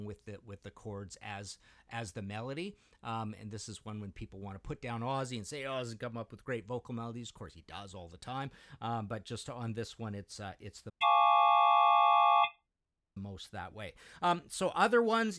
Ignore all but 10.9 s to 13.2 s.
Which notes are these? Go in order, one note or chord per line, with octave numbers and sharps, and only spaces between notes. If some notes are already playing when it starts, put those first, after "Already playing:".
F5 G#5 A5 C#6 D6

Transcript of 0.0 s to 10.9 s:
with the with the chords as as the melody. Um, and this is one when people want to put down Ozzy and say, "Oh, doesn't come up with great vocal melodies." Of course, he does all the time. Um, but just on this one, it's uh, it's the